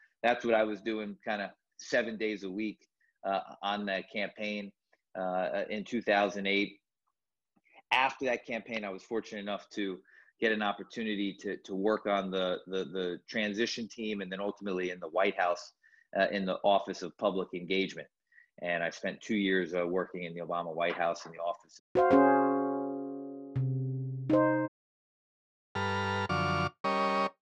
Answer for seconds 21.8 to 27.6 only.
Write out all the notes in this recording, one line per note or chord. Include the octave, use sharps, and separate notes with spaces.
F#4 C5 F5
C#4 G#4 C5
C3
D#4 C5
G2 A4 B4 A#5 F6
F#2 D3 F3 C#6 D6 F6
G3 C#4 A#4 C#5 D#5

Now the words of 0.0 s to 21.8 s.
that's what I was doing kind of seven days a week uh, on that campaign uh, in 2008. After that campaign, I was fortunate enough to get an opportunity to, to work on the, the, the transition team and then ultimately in the White House uh, in the Office of Public Engagement. And I spent two years uh, working in the Obama White House in the Office